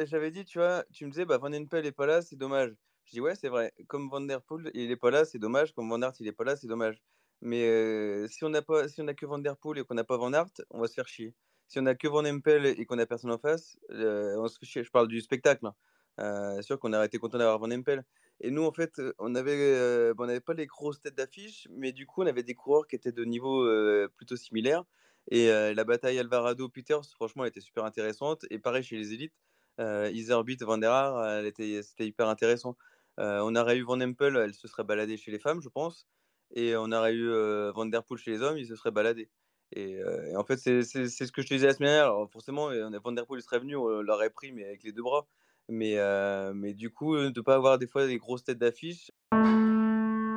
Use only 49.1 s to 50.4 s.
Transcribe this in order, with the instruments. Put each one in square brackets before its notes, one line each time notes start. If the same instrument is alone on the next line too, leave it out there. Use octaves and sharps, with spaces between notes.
[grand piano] A3